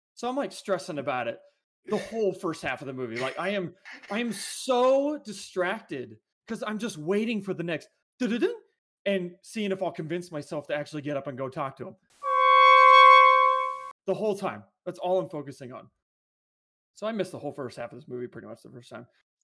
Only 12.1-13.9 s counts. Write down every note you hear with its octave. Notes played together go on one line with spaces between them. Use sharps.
C5 C#6